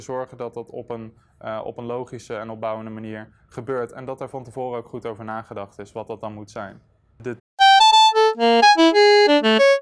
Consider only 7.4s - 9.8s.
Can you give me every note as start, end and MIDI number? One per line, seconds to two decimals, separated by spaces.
7.61 7.79 79
7.80 7.92 81
7.93 8.08 81
8.14 8.29 69
8.37 8.59 58
8.62 8.72 80
8.78 8.89 64
8.94 9.23 68
9.28 9.38 62
9.43 9.59 57
9.59 9.73 73